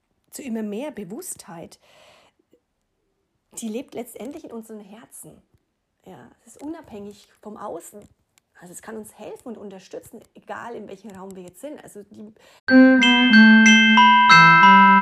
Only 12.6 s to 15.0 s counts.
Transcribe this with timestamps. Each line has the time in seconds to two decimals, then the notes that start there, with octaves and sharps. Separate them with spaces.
12.68 C4 G6
13.01 B3 C7 E7 G7
13.33 A3 G6
13.66 C7 E7 G7
13.97 B5
14.30 E3 E6 G6 C7 E7
14.62 G3 B5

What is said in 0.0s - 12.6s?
zu immer mehr Bewusstheit. Die lebt letztendlich in unseren Herzen. Ja, es ist unabhängig vom Außen. Also es kann uns helfen und unterstützen, egal in welchem Raum wir jetzt sind. Also die,